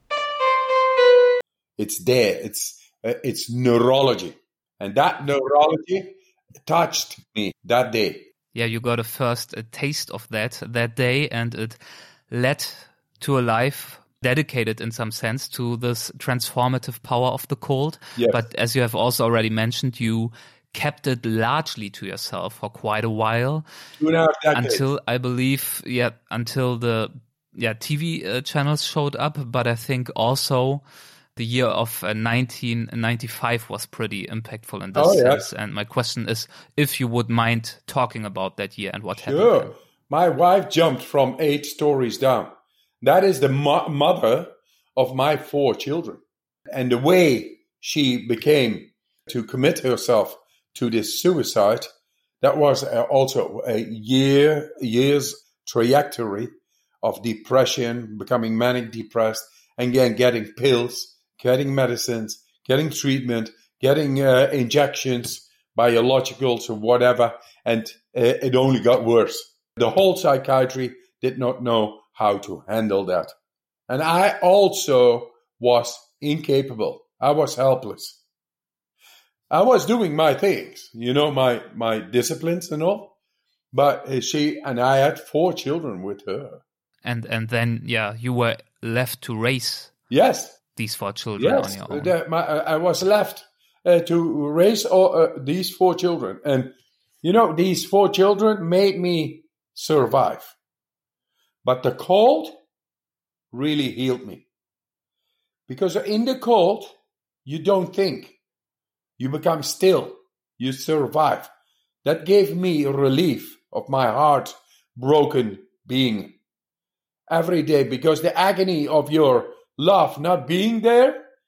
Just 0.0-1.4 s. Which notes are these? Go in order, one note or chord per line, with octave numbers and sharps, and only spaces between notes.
D5
C5
C5
B4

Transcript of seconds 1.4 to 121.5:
It's there. It's uh, it's neurology. And that neurology touched me that day. Yeah you got a first a taste of that that day and it led to a life dedicated in some sense to this transformative power of the cold. Yes. but as you have also already mentioned you kept it largely to yourself for quite a while. Until I believe, yeah, until the yeah TV uh, channels showed up. But I think also the year of uh, 1995 was pretty impactful in this oh, sense. And my question is if you would mind talking about that year and what sure. happened. Then. My wife jumped from eight stories down. That is the mo- mother of my four children. And the way she became to commit herself to this suicide, that was uh, also a year, year's trajectory of depression, becoming manic depressed, and again, getting pills, getting medicines, getting treatment, getting uh, injections, biologicals or whatever. And uh, it only got worse. The whole psychiatry did not know how to handle that. And I also was incapable. I was helpless. I was doing my things, you know, my, my disciplines and all. But she and I had four children with her. And, and then, yeah, you were left to raise. Yes. These four children yes, on your own. The, my, I was left uh, to raise all, uh, these four children. And, you know, these four children made me survive. But the cold really healed me. Because in the cold, you don't think you become still. You survive. That gave me relief of my heart broken being every day because the agony of your love not being there